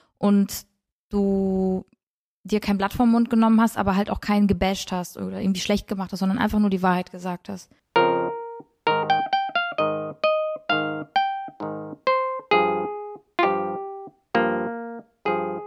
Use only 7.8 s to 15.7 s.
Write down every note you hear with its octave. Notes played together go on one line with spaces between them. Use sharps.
F2 C#3 F3 A#4
G#2 D#3 A#4
G5
G5
F5
G#2 D#3 D#5
D#5
G#2 D#3 F5
G5
G#2 D#3
C5
G2 F3 G#4
F4
G2 F3 G4
G2 F3 A#3
G2 F3 G#4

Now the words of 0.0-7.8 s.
und du dir kein Blatt vom Mund genommen hast, aber halt auch keinen gebasht hast oder irgendwie schlecht gemacht hast, sondern einfach nur die Wahrheit gesagt hast.